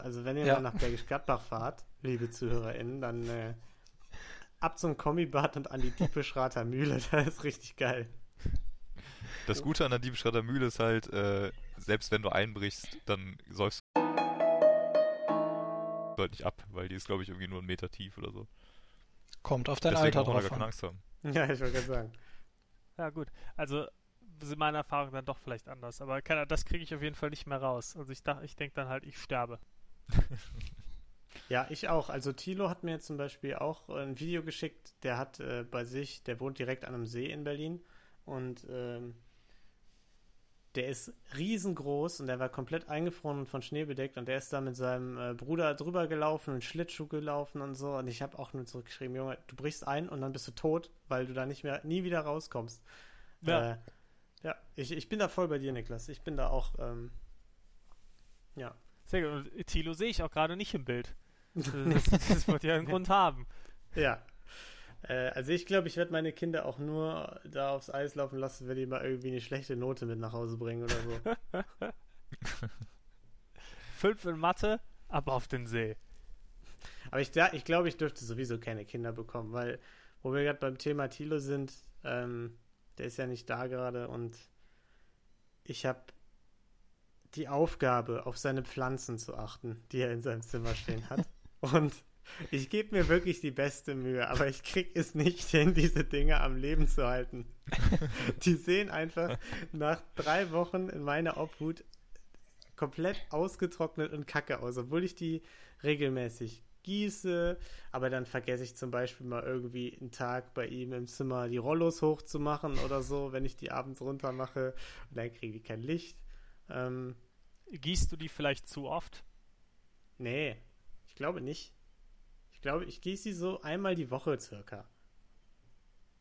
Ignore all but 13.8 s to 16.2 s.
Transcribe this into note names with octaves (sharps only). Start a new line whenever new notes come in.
E3 B3 D#4 A5
G#5
E5
D#5
D#5
E3 A3 D#4